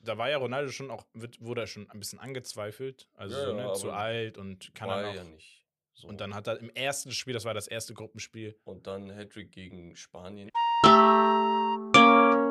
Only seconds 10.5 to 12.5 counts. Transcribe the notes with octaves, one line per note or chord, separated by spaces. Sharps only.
A#5
A3 G4 E6
A#3 C#4 D6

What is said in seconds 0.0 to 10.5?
Da war ja Ronaldo schon auch, wird, wurde er schon ein bisschen angezweifelt. Also ja, so, ne, zu alt und kann war er noch. ja nicht. So. Und dann hat er im ersten Spiel, das war das erste Gruppenspiel. Und dann Hattrick gegen Spanien.